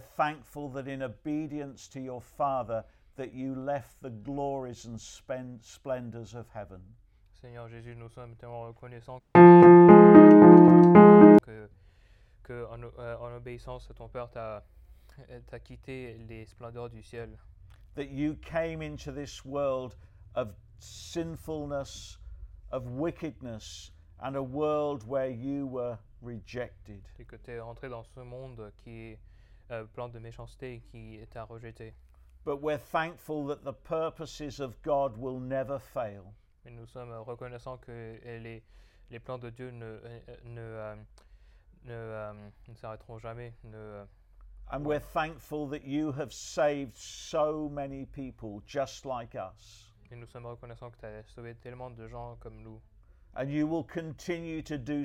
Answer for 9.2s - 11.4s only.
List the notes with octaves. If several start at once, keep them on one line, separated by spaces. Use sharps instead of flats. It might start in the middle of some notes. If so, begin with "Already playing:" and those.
F3
F3
G#3
D#4
F3
F3
G#3
D#4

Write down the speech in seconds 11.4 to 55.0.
que, que en, euh, en obéissance à ton Père, tu as, quitté les splendeurs du ciel, That you came into this world of sinfulness, of wickedness, and a world where you were rejected. et que tu es entré dans ce monde qui est euh, plein de méchanceté et qui t'a rejeté. But we're thankful that the purposes of God will never fail. Mais nous sommes reconnaissants que euh, les, les plans de Dieu ne, euh, ne, euh, ne, euh, ne s'arrêteront jamais. Ne, And we're thankful that you have saved so many people just like us. et nous sommes reconnaissants que tu as sauvé tellement de gens comme nous. And you will continue to do